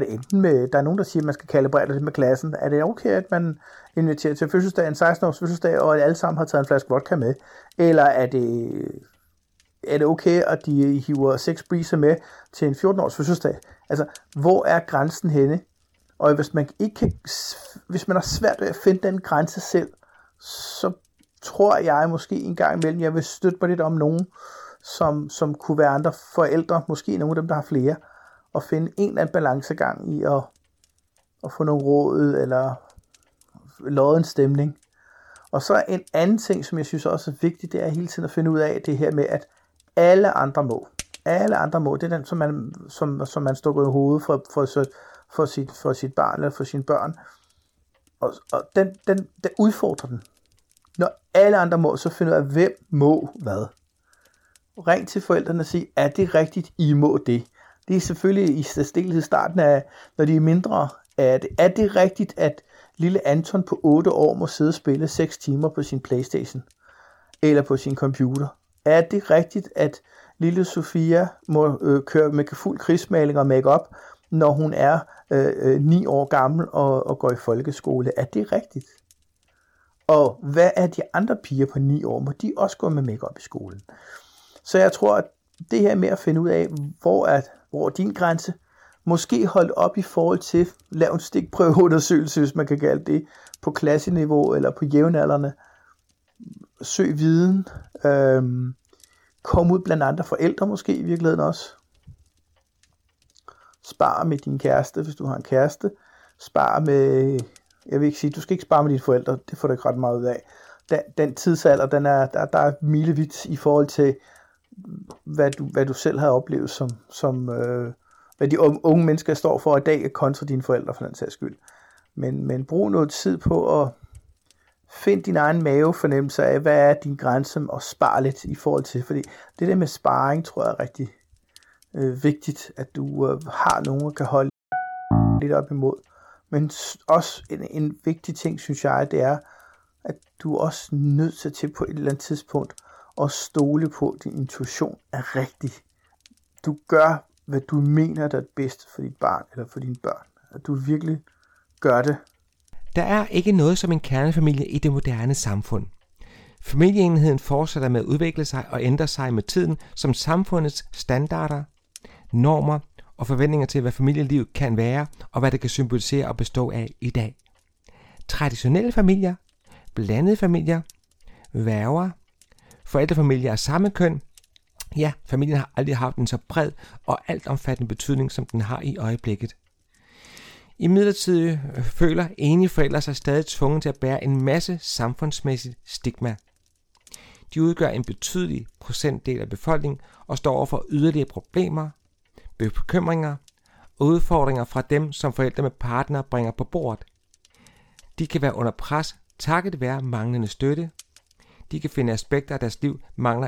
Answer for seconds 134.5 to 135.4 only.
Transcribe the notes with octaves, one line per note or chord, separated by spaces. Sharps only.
F#5
A1